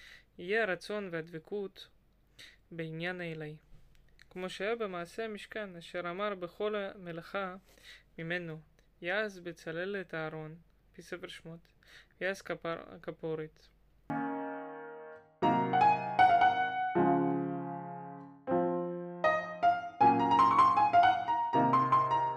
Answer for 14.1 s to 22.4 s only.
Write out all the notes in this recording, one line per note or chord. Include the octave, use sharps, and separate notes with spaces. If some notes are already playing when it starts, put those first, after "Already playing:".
Already playing: D#3 A#3 C#4
C3 D#3 F#3 A#3 A#5
F#5
G#5
F#5
F5
F#5
C#3 F3 G#3
F3 C4
D#5
F5
A#2 F#3 A#3 C#4 G#5
A#5
A#5
C6
C#6
C6
G#5
F5
F#5
A#5
C3 D#3 A#3 A#5
C6
C6
A#5